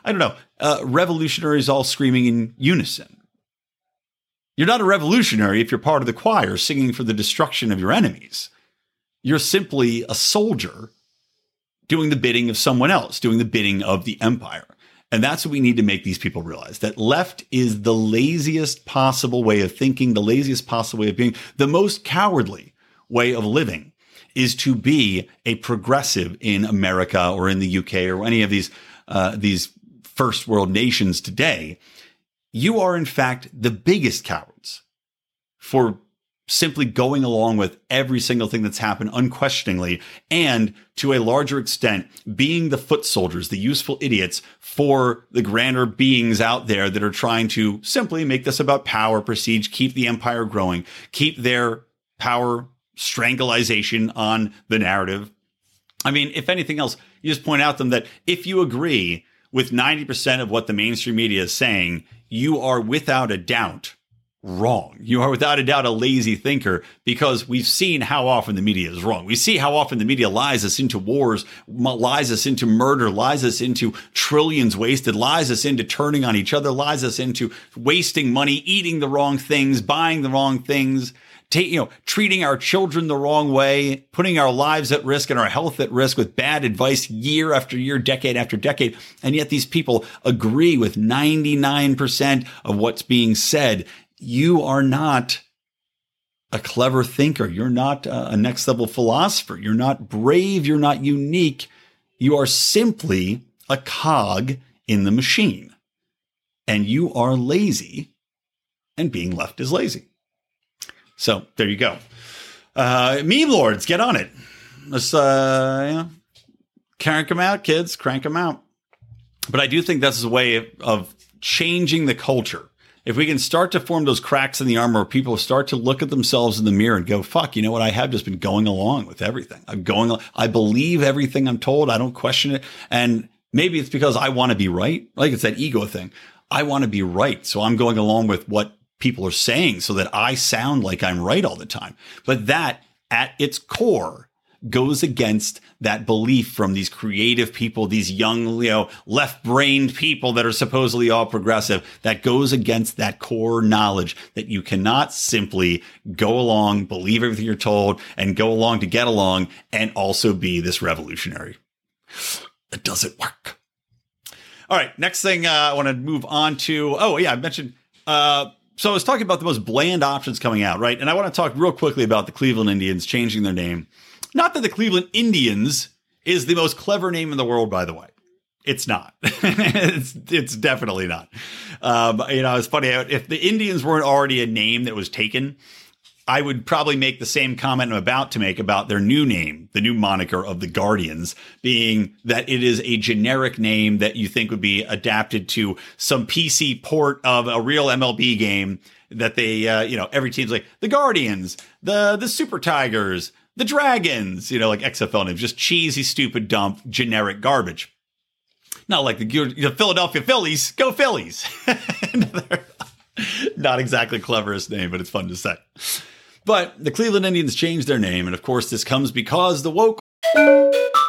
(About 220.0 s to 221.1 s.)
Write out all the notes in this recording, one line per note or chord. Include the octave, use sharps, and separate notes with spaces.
E5
D4 D#5 F#6 D7
C#5
B4
D6 E6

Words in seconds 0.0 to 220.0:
I don't know, uh, revolutionaries all screaming in unison. You're not a revolutionary if you're part of the choir singing for the destruction of your enemies. You're simply a soldier doing the bidding of someone else, doing the bidding of the empire. And that's what we need to make these people realize that left is the laziest possible way of thinking, the laziest possible way of being, the most cowardly way of living is to be a progressive in America or in the UK or any of these uh, these first world nations today. You are in fact the biggest cowards for simply going along with every single thing that's happened unquestioningly and to a larger extent being the foot soldiers the useful idiots for the grander beings out there that are trying to simply make this about power prestige keep the empire growing keep their power strangulation on the narrative. I mean, if anything else, you just point out them that if you agree with 90% of what the mainstream media is saying, you are without a doubt wrong. You are without a doubt a lazy thinker because we've seen how often the media is wrong. We see how often the media lies us into wars, lies us into murder, lies us into trillions wasted, lies us into turning on each other, lies us into wasting money, eating the wrong things, buying the wrong things take, you know, treating our children the wrong way, putting our lives at risk and our health at risk with bad advice year after year, decade after decade. And yet these people agree with 99% of what's being said. You are not a clever thinker. You're not a next level philosopher. You're not brave. You're not unique. You are simply a cog in the machine. And you are lazy, and being left is lazy. So there you go. Uh, meme lords, get on it. Let's uh, crank them out, kids. Crank them out. But I do think this is a way of, of changing the culture. If we can start to form those cracks in the armor, people start to look at themselves in the mirror and go, "Fuck, you know what? I have just been going along with everything. I'm going. I believe everything I'm told. I don't question it. And maybe it's because I want to be right. Like it's that ego thing. I want to be right, so I'm going along with what people are saying so that I sound like I'm right all the time. But that at its core goes against that belief from these creative people, these young, you know, left brained people that are supposedly all progressive. That goes against that core knowledge that you cannot simply go along, believe everything you're told and go along to get along and also be this revolutionary. It doesn't work. All right. Next thing uh, I want to move on to. Oh, yeah. I mentioned, uh, so I was talking about the most bland options coming out, right? And I want to talk real quickly about the Cleveland Indians changing their name Not that the Cleveland Indians is the most clever name in the world, by the way. It's not. it's it's definitely not. Um, you know, it's funny if the Indians weren't already a name that was taken. I would probably make the same comment I'm about to make about their new name, the new moniker of the Guardians, being that it is a generic name that you think would be adapted to some PC port of a real MLB game that they, uh, you know, every team's like the Guardians, the the Super Tigers, the Dragons, you know, like XFL names, just cheesy, stupid, dumb, generic garbage. Not like the, the Philadelphia Phillies, go Phillies. Not exactly cleverest name, but it's fun to say. But the Cleveland Indians changed their name, and of course, this comes because the woke